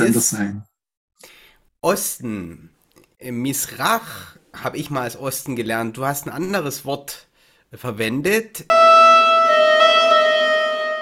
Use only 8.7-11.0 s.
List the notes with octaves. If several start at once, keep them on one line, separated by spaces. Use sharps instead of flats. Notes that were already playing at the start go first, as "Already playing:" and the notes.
Already playing: E5
D#5
E5
D#5